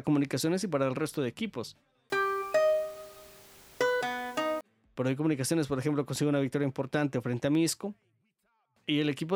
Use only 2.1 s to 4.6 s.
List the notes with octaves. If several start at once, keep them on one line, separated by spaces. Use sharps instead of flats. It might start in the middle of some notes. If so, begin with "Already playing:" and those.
G4
D#5
B4
B3
D#4